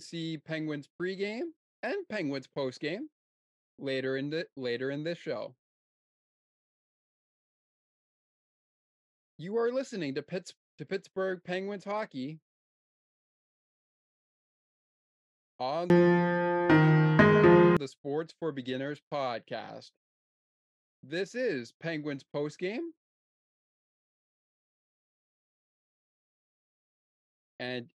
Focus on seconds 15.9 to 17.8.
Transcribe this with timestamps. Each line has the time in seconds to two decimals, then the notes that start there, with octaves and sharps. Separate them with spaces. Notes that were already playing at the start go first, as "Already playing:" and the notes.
Already playing: F3
16.69 D#3
17.19 G#3
17.44 F3